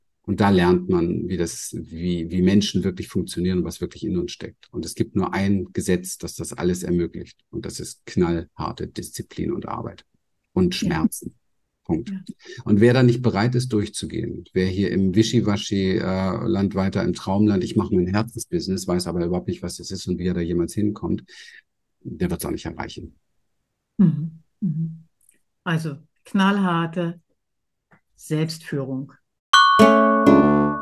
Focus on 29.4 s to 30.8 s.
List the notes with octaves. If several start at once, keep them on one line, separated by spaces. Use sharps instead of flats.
C#6 D6 F#6
A3 C#4
C#2 D4
D2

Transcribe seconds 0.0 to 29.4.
Und da lernt man, wie das, wie, wie Menschen wirklich funktionieren und was wirklich in uns steckt. Und es gibt nur ein Gesetz, das das alles ermöglicht. Und das ist knallharte Disziplin und Arbeit und Schmerzen. Punkt. Ja. Und wer da nicht bereit ist, durchzugehen, wer hier im Wischiwaschi-Land äh, weiter im Traumland, ich mache mein Herzensbusiness, weiß aber überhaupt nicht, was das ist und wie er da jemals hinkommt, der wird es auch nicht erreichen. Mhm. Mhm. Also knallharte Selbstführung.